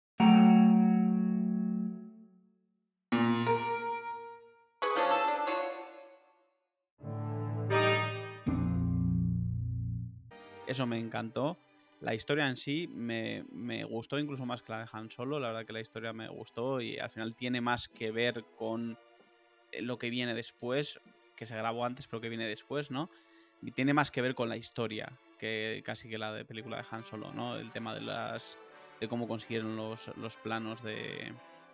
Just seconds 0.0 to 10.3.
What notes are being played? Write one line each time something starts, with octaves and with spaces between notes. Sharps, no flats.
F#3 A3 F#5 G5 A#5
A#2
A#4
G#4 B4 C#6
E3 F3 C#4 D4
A4
D4
F4 F#4 C#5
A2 D3 E3
G3 D#4
A#1 F2 C4 D4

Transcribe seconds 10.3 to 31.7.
Eso me encantó. La historia en sí me, me, gustó incluso más que la de Han Solo. La verdad que la historia me gustó y al final tiene más que ver con lo que viene después, que se grabó antes, pero que viene después, ¿no? Y tiene más que ver con la historia que casi que la de película de Han Solo, ¿no? El tema de las de cómo consiguieron los, los planos de,